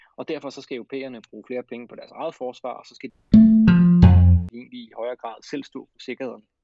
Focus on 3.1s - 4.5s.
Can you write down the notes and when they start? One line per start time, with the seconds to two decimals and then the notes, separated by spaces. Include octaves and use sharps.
3.34 A3
3.68 F3
4.02 F2